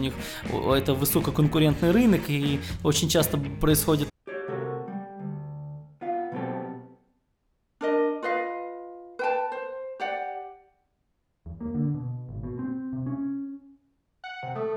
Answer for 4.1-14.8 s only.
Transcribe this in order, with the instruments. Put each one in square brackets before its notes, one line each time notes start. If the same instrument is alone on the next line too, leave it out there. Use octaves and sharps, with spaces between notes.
[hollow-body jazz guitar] G4 C#5
C3 A3 F#4 A4 A#4
G3
D2
B3 F4 F5
B2 F#3 B3 C4 G4 A4
[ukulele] D4 A#4 D#5
F4 B4 D#5 F5
B4 G5 A5
C5
G4 D5 F#5
[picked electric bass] E2
A#3
D3
B2
G#1
B2
C4
C3
C#4
[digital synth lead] F#5
C3
[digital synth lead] A3 [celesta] A4 D#6